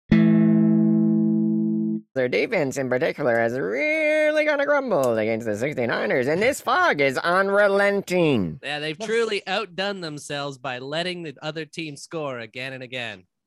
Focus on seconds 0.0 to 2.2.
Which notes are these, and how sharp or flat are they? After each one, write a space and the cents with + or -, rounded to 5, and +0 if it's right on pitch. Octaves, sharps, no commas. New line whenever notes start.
E3 +0 A3 -35